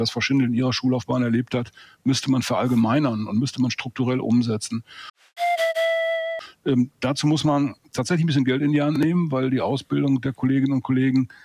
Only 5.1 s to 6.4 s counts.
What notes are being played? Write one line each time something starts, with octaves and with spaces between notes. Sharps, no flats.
F5
E5
E5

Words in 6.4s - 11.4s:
Ähm, dazu muss man tatsächlich ein bisschen Geld in die Hand nehmen, weil die Ausbildung der Kolleginnen und Kollegen